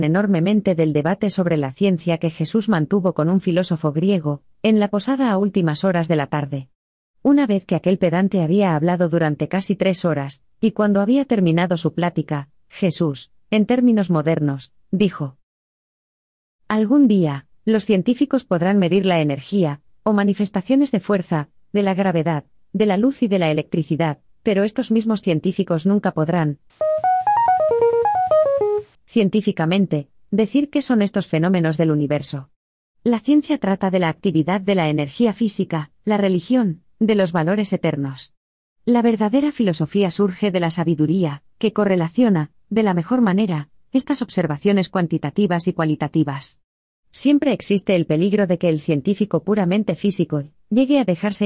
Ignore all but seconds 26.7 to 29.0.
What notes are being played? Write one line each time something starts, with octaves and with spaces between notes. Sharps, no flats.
D#5
F#5
G#5
A#5
F#5
D#5
A#4
A#4
A#4
G#5
F#5
D#5
C#5
G#4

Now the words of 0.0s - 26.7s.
enormemente del debate sobre la ciencia que Jesús mantuvo con un filósofo griego, en la posada a últimas horas de la tarde. Una vez que aquel pedante había hablado durante casi tres horas, y cuando había terminado su plática, Jesús, en términos modernos, dijo. Algún día, los científicos podrán medir la energía, o manifestaciones de fuerza, de la gravedad, de la luz y de la electricidad, pero estos mismos científicos nunca podrán,